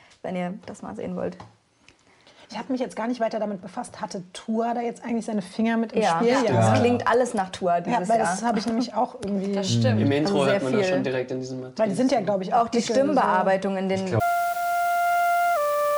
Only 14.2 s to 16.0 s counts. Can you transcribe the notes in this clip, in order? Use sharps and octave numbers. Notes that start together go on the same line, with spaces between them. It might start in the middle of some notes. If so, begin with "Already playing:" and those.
Already playing: F5
F5
D5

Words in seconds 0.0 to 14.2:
wenn ihr das mal sehen wollt. Ich habe mich jetzt gar nicht weiter damit befasst. Hatte Tour da jetzt eigentlich seine Finger mit im ja, Spiel? Ja, ja, das klingt alles nach Tour dieses ja, weil das habe ich nämlich auch irgendwie. Das stimmt. Im Intro also hört man viel. das schon direkt in diesem Material. Weil die sind ja, glaube ich, auch, auch die Stimmbearbeitung in den,